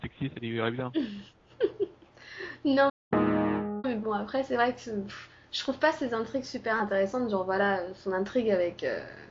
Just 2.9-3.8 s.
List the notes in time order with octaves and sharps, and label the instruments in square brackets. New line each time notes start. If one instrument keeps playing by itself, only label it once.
[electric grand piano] E2 A#2 [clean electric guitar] G#3 [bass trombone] D#4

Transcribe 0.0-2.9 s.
sexy, ça lui irait bien. Non,